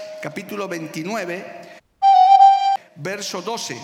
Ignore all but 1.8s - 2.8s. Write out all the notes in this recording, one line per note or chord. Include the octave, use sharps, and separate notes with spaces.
G5
F#5
G5
G5